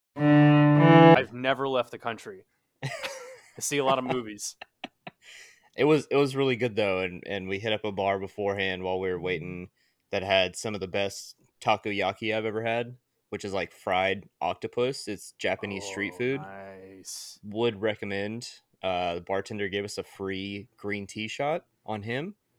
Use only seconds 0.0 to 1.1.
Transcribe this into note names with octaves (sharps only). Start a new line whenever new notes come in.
D3
E3